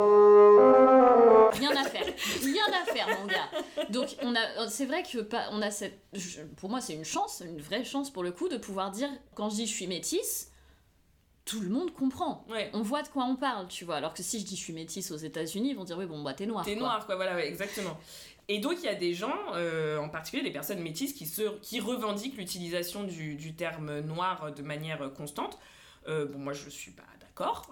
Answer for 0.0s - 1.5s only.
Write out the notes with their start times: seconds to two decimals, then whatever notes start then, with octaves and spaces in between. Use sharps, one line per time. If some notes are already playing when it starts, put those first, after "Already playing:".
Already playing: G#3
0.58 C4
0.73 C4
0.86 C4
1.00 B3
1.14 A#3
1.28 A3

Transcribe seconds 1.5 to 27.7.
Rien à faire. Rien à faire, mon gars. Donc, on a, c'est vrai que pas, on a cette, pour moi, c'est une chance, une vraie chance pour le coup, de pouvoir dire, quand je dis je suis métisse, tout le monde comprend. Ouais. On voit de quoi on parle, tu vois. Alors que si je dis je suis métisse aux États-Unis, ils vont dire oui, bon, bah t'es noir. T'es noir, quoi, voilà, ouais, exactement. Et donc, il y a des gens, euh, en particulier des personnes métisses, qui, se, qui revendiquent l'utilisation du, du terme noir de manière constante. Euh, bon, moi, je suis pas d'accord.